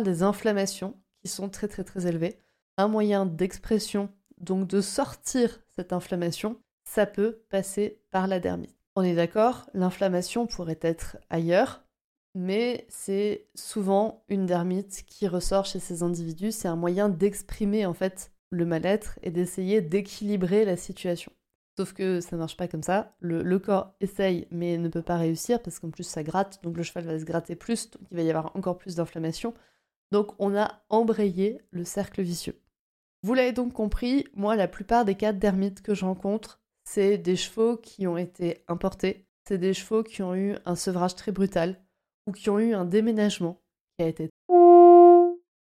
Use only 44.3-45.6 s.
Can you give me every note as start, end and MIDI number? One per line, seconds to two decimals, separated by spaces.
44.51 45.30 65